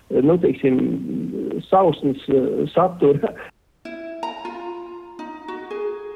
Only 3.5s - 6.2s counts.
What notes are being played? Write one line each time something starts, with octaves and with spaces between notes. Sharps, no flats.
E4
A#5
F4
D#4
F#4
G#4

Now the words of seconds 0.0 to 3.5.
nu, teiksim, sausnes eh, satura